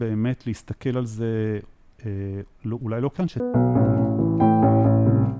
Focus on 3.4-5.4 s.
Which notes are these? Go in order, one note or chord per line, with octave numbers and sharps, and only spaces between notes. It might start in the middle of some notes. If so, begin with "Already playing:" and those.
Already playing: B3
B1
A1
A1
E3
A2 G5
A1
A1
C2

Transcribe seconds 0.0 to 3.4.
באמת להסתכל על זה לא, אולי לא כאנשי